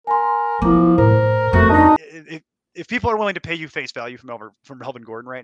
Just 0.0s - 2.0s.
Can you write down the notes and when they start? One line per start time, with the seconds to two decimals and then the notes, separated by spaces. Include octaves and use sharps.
0.07 A#4 G#5 C6
0.62 F3 B3 E4 D6
0.98 A2 A#4 C5
1.53 F2 A3 B3 F#4
1.69 D4 D#4 D#5 A5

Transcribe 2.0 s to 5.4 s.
If, if people are willing to pay you face value from Melvin, from Melvin Gordon right